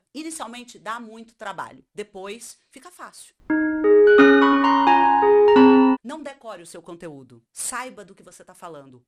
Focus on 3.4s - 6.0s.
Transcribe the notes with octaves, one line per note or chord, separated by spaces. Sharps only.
D#4
G#4
F#6
C#4 D#6 F6
B5 C#6
C#4
A#5 C6
F4 G#5 A#5
G#4
A#5
C4 A5 B5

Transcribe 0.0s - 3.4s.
Inicialmente dá muito trabalho. Depois fica fácil.